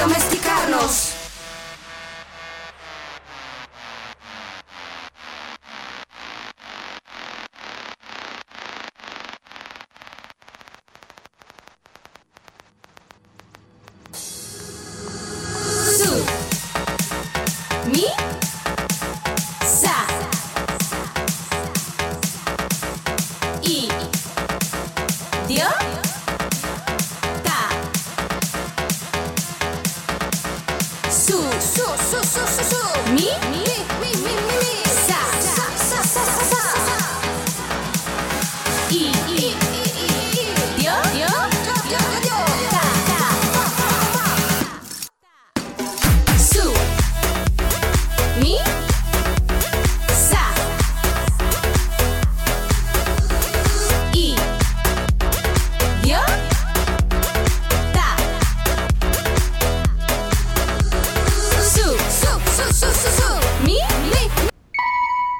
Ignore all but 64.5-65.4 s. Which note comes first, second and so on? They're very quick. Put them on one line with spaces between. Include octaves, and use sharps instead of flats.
C#7 B5 A#5